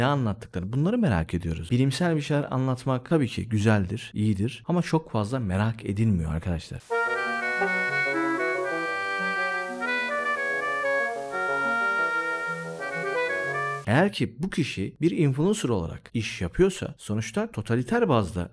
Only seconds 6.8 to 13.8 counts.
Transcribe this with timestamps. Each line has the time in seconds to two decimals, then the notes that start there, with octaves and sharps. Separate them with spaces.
6.91 A#3 A#4
7.07 B2 A#4
7.15 G4
7.24 A#3
7.40 B2 F#4
7.56 F#3 G4
7.64 F#4
7.73 B2
7.89 C#3 F#4
8.05 C#3
8.13 E4
8.22 C#3
8.37 E3 F#4
8.54 C#3 F#4
8.62 G4
8.70 E3
8.87 G2
9.03 G2
9.20 F#3
9.36 F#3
9.52 F#3
9.69 B3
9.79 A#4
9.85 E2 B4
10.01 A#3
10.09 D5
10.18 E2
10.23 D5
10.33 E2 C#5
10.50 C#3
10.59 D5
10.66 C#3
10.82 C#3 C#5
10.99 A#3
11.16 C#3
11.31 F#3 A#4
11.48 C#3
11.64 A#3
11.80 G3
11.97 E3
12.13 E3
12.29 E2
12.45 E3
12.62 E2
12.79 C#3 G4
12.90 E3 F#4
13.03 G4
13.12 E3 B4
13.28 F#2 C#5
13.44 C#3
13.52 D5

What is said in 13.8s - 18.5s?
Eğer ki bu kişi bir influencer olarak iş yapıyorsa sonuçta totaliter bazda